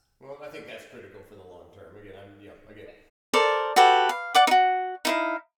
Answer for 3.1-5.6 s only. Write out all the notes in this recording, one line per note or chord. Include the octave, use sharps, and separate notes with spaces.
A4 A#4 C5 D5
F#4 G4 A4 B4
F5
D5 F#5 D6
D#4 F#4
D#4 E4 F5